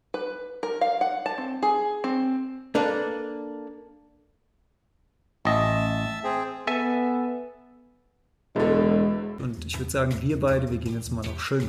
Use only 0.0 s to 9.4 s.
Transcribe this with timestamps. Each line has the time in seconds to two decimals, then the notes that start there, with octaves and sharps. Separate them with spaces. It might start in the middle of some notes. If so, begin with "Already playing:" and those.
0.14 B4
0.63 A#4
0.81 F5
1.01 F#5
1.26 A5
1.38 C4
1.62 G#4
2.04 C4
2.75 A#3 D4 A4 B4
5.45 A1 D#5 E5 A5
6.24 C4 G#4
6.67 B3 A4 E5 G#5
8.56 E1 E2 D3 G#3